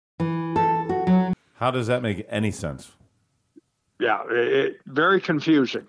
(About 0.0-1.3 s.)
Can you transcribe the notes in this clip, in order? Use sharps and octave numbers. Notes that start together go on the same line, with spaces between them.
E3
A4
F#4
F#3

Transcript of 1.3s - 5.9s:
How does that make any sense? Yeah, it, very confusing.